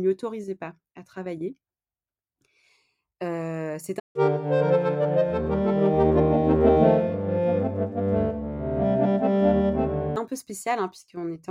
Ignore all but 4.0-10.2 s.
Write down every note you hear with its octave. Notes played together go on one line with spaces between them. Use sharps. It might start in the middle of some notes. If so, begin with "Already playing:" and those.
D3 G4 A#4
D3
C5
F3 A#4
A4 C5
D3 A4 C5
A#4 D5
F3
C5 D#5
D#2
A4 C5
G3 G4 A#4
F4 A4
D#3
D#4 G4
D#2
D#4 G4
D#3 D4 F4
A#3 D4
D#2
C4 D#4
D#3
A3 C4
F3 A3
G2
F3
G2 A#3
A3 C4
G2
A3
G2
A#3
D2 A3
D2
C3
G3 A#3
G3 A#3 D4
G3 A3 C4
D#2 A#3 D4
D#2
A3 C4
D3